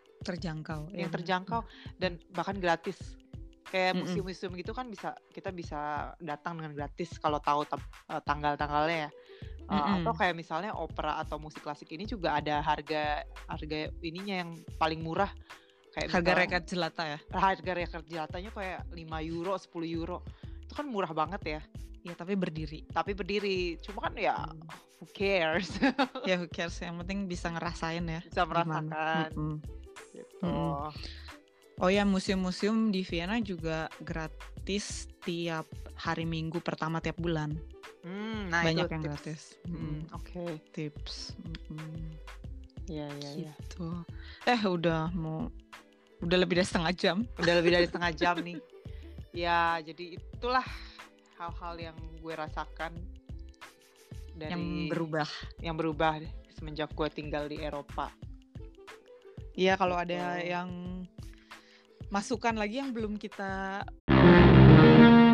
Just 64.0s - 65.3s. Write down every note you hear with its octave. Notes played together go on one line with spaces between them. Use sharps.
C2
F3
C2
C2
D#3
A#3
A#3